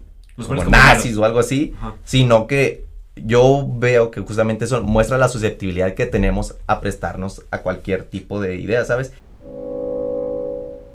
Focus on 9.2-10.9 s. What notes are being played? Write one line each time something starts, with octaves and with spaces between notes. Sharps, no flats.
C#3 G#3 C4 D#4 B4 C#5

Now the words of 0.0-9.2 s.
como nazis o algo así, sino que yo veo que justamente eso muestra la susceptibilidad que tenemos a prestarnos a cualquier tipo de idea, ¿sabes?